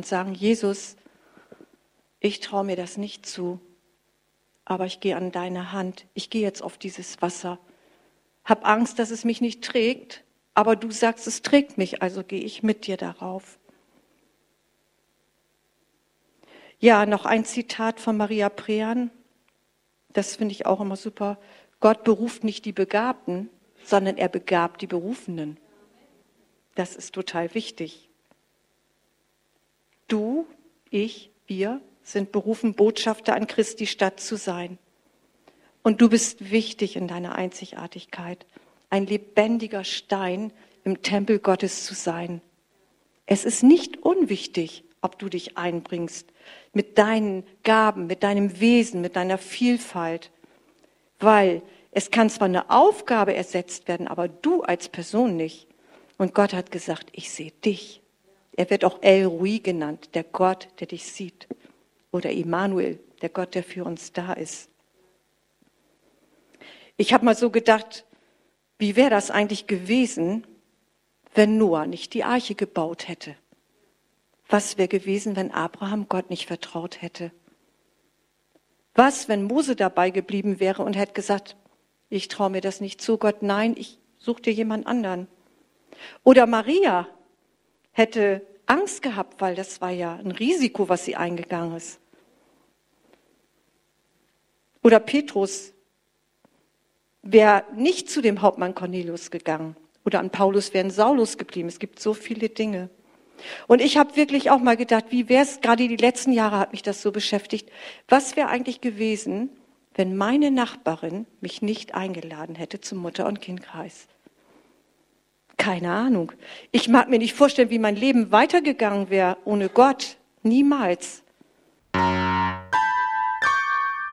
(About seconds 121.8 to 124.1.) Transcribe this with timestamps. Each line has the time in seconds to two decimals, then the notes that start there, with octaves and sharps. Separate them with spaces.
121.94 F#2 A#5
122.73 A5 B5 G6
123.42 C#6 D6 G6 A6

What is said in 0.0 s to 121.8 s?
sagen, Jesus, ich traue mir das nicht zu, aber ich gehe an deine Hand. Ich gehe jetzt auf dieses Wasser. Hab Angst, dass es mich nicht trägt, aber du sagst, es trägt mich, also gehe ich mit dir darauf. Ja, noch ein Zitat von Maria Prean. Das finde ich auch immer super. Gott beruft nicht die Begabten, sondern er begabt die Berufenen. Das ist total wichtig. Du, ich, wir sind berufen, Botschafter an Christi Stadt zu sein. Und du bist wichtig in deiner Einzigartigkeit, ein lebendiger Stein im Tempel Gottes zu sein. Es ist nicht unwichtig, ob du dich einbringst mit deinen Gaben, mit deinem Wesen, mit deiner Vielfalt, weil es kann zwar eine Aufgabe ersetzt werden, aber du als Person nicht. Und Gott hat gesagt, ich sehe dich. Er wird auch El Rui genannt, der Gott, der dich sieht. Oder Immanuel, der Gott, der für uns da ist. Ich habe mal so gedacht, wie wäre das eigentlich gewesen, wenn Noah nicht die Arche gebaut hätte? Was wäre gewesen, wenn Abraham Gott nicht vertraut hätte? Was, wenn Mose dabei geblieben wäre und hätte gesagt, ich traue mir das nicht zu, Gott, nein, ich suche dir jemand anderen. Oder Maria hätte Angst gehabt, weil das war ja ein Risiko, was sie eingegangen ist. Oder Petrus wäre nicht zu dem Hauptmann Cornelius gegangen. Oder an Paulus wäre ein Saulus geblieben. Es gibt so viele Dinge. Und ich habe wirklich auch mal gedacht, wie wäre es, gerade die letzten Jahre hat mich das so beschäftigt, was wäre eigentlich gewesen, wenn meine Nachbarin mich nicht eingeladen hätte zum Mutter- und Kindkreis? Keine Ahnung. Ich mag mir nicht vorstellen, wie mein Leben weitergegangen wäre ohne Gott. Niemals.